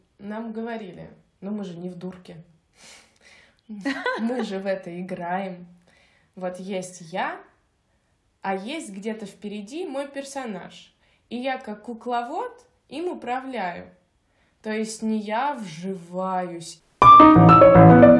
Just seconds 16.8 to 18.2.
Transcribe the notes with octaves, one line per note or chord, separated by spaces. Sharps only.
D6
D#4
A1
E6
C#5
A1
B3
D5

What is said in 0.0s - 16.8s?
нам говорили, ну мы же не в дурке. Мы же в это играем. Вот есть я, а есть где-то впереди мой персонаж. И я как кукловод им управляю. То есть не я вживаюсь